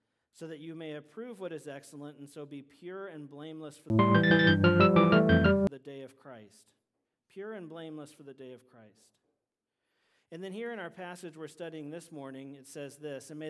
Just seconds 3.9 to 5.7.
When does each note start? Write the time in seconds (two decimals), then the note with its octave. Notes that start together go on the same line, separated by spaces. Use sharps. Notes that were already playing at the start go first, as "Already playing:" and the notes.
Already playing: A2
3.99 G3 C6
4.15 E3 G6
4.23 A6
4.31 E3 G6
4.39 A6
4.47 G2 G6
4.64 F3 F6
4.80 G3 E6
4.96 E3 D6
5.12 A3 F6
5.29 F2 G6
5.44 G3 F6